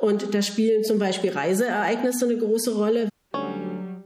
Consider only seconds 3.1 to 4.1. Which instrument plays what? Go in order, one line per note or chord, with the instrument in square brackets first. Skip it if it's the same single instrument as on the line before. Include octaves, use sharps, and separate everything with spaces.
[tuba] D2 [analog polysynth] F#3 [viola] G3 [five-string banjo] C#4